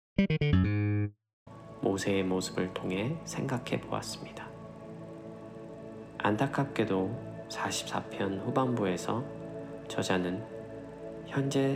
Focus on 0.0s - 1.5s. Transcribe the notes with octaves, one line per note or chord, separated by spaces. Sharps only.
G3
D#3
D3
F#2
G#2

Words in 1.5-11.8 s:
모세의 모습을 통해 생각해 보았습니다. 안타깝게도 44편 후반부에서 저자는 현재